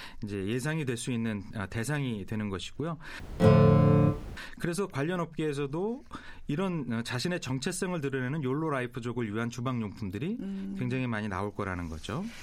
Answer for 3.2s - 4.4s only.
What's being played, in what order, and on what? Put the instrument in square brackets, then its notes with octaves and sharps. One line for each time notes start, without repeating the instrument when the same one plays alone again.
[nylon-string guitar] F2 A2 D3